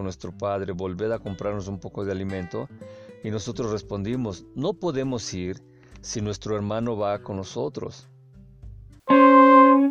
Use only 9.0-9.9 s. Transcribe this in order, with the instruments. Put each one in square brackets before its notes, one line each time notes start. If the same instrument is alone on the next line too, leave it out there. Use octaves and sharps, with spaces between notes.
[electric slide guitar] C#4 [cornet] C5 [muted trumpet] C6